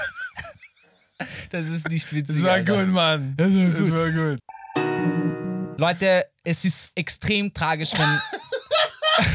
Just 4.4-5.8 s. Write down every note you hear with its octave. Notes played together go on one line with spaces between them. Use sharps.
G5 A5
B2 D#3 F#4
E3 F3 D4
F#3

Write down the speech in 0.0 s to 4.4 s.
Das ist nicht witzig. This war Alter. good, man. This war good.